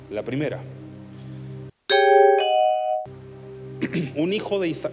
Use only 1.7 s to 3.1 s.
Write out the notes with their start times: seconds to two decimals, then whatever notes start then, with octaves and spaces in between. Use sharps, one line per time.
1.90 G4 G#4 C#5 G5
2.39 D#5 F#5